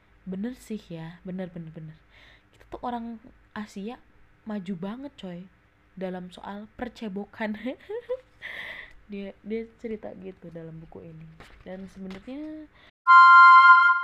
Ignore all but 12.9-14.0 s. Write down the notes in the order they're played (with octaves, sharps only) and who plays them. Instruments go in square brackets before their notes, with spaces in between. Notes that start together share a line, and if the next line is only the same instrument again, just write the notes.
[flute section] C6 F6